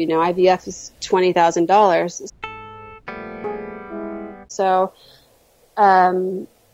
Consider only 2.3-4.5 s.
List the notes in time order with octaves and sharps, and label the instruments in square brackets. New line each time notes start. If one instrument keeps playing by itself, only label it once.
[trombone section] G#2 [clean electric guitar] A4
[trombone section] A#2 F3 A3 [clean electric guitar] G3 B3
[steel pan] G#4
[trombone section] G#3 E4